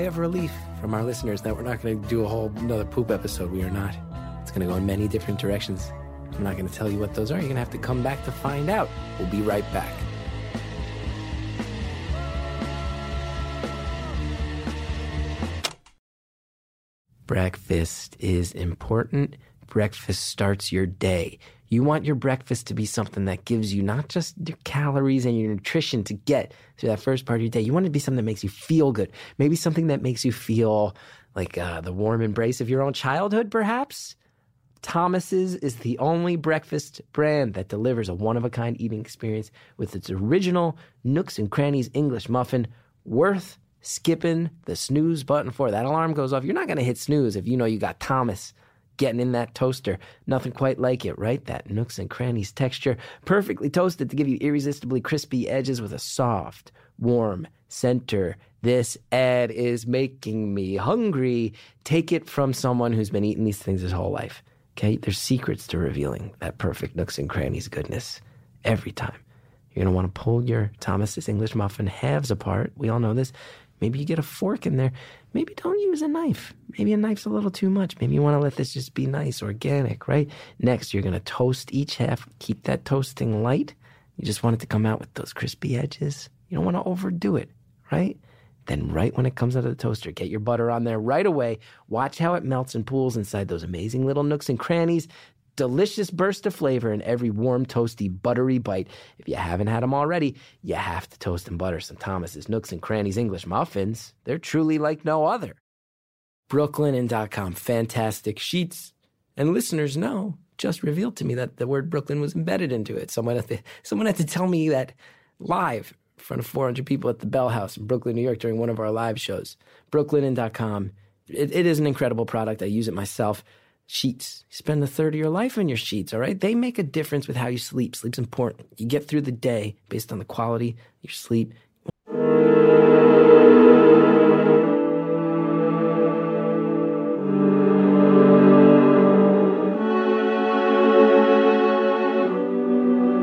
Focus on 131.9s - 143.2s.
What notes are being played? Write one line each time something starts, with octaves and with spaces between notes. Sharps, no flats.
D#3 G#3 B3 E4 A4
E3 A3 D4
D3 G3 B3 D#4 G#4
A3 C#4 F#4 A4
F#3 B3 D4 G4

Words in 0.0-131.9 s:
of relief from our listeners that we're not going to do a whole another poop episode. We are not. It's going to go in many different directions. I'm not going to tell you what those are. You're going to have to come back to find out. We'll be right back. Breakfast is important. Breakfast starts your day. You want your breakfast to be something that gives you not just your calories and your nutrition to get through that first part of your day. You want it to be something that makes you feel good. Maybe something that makes you feel like uh, the warm embrace of your own childhood, perhaps. Thomas's is the only breakfast brand that delivers a one of a kind eating experience with its original Nooks and Crannies English muffin worth skipping the snooze button for. That alarm goes off. You're not going to hit snooze if you know you got Thomas getting in that toaster. Nothing quite like it, right? That Nooks and Crannies texture, perfectly toasted to give you irresistibly crispy edges with a soft, warm center. This ad is making me hungry. Take it from someone who's been eating these things his whole life. Okay, there's secrets to revealing that perfect nooks and crannies goodness every time. You're gonna want to pull your Thomas's English muffin halves apart. We all know this. Maybe you get a fork in there. Maybe don't use a knife. Maybe a knife's a little too much. Maybe you want to let this just be nice, organic, right? Next, you're gonna toast each half. Keep that toasting light. You just want it to come out with those crispy edges. You don't want to overdo it, right? Then, right when it comes out of the toaster, get your butter on there right away. Watch how it melts and pools inside those amazing little nooks and crannies. Delicious burst of flavor in every warm, toasty, buttery bite. If you haven't had them already, you have to toast and butter some Thomas's Nooks and Crannies English muffins. They're truly like no other. Brooklinen.com, fantastic sheets. And listeners know, just revealed to me that the word Brooklyn was embedded into it. Someone had to, someone had to tell me that live in front of 400 people at the Bell House in Brooklyn, New York during one of our live shows. Brooklinen.com. It, it is an incredible product. I use it myself. Sheets. You spend a third of your life on your sheets, all right? They make a difference with how you sleep. Sleep's important. You get through the day based on the quality of your sleep. You